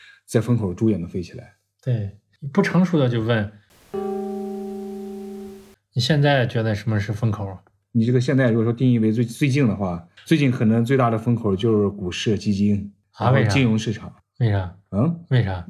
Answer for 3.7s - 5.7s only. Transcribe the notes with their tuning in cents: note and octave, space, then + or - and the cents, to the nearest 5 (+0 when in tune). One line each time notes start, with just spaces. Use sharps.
G#3 +0 G4 -25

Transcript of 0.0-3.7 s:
在风口猪也能飞起来。对不成熟的就问